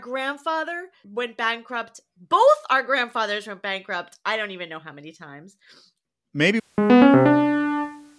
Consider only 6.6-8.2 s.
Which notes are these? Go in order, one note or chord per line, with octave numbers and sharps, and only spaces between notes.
G#3
B3
C#4
C3
D4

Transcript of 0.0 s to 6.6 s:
grandfather went bankrupt. Both our grandfathers went bankrupt. I don't even know how many times maybe